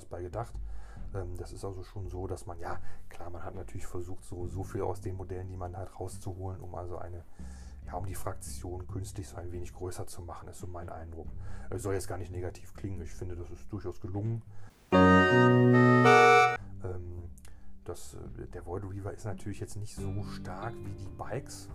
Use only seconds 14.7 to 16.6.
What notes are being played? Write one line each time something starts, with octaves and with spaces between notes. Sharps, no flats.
F#2 D#4 F#4 C#5 D#5 A#5
B2
A4 D#5
G#4 A#4 F#5 D6 E6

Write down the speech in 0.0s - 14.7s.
bei gedacht. Ähm, das ist also schon so, dass man, ja, klar, man hat natürlich versucht, so, so viel aus den Modellen, die man hat, rauszuholen, um also eine, ja, um die Fraktion künstlich so ein wenig größer zu machen, ist so mein Eindruck. Es soll jetzt gar nicht negativ klingen, ich finde, das ist durchaus gelungen.